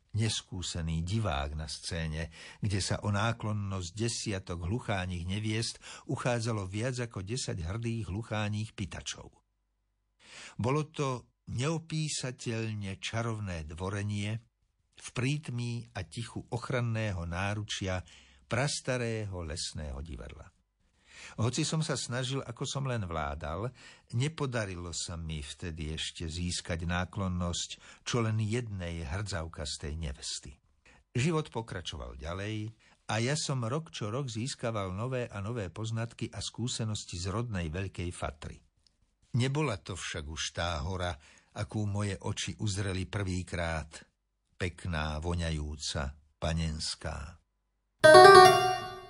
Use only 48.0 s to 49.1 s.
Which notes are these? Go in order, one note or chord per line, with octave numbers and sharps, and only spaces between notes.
D#4
F#4
G4
F#4
F5